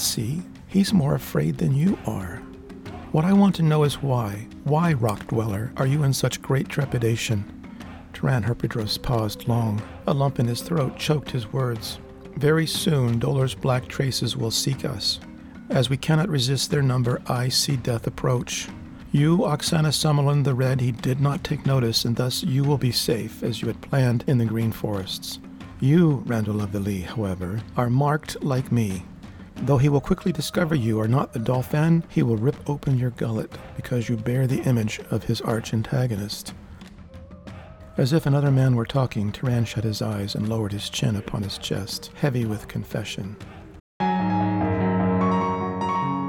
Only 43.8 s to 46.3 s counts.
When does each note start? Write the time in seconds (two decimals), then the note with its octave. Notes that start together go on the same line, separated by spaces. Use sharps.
44.00 F#3 G#5
44.20 G#2
44.30 G#5
44.41 G#2
44.61 F#2
44.80 F#3
45.00 F#2
45.20 F#3 C#6
45.31 A#5
45.40 F#3 C#6
45.61 F#3
45.81 F#3 A#5
45.89 C#6
45.95 A#5
46.02 C#3